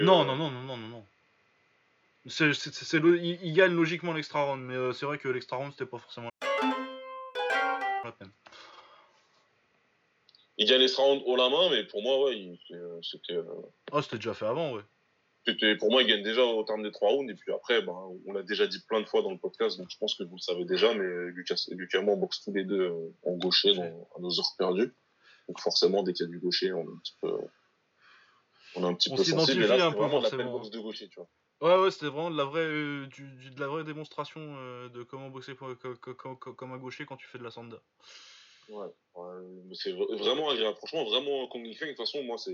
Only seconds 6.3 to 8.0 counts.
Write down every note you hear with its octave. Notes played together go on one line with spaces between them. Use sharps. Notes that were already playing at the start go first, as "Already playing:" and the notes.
D4 C5 C#5
C4 A4
C5
B4 G#5
C#4 A#4 C5 G5
G4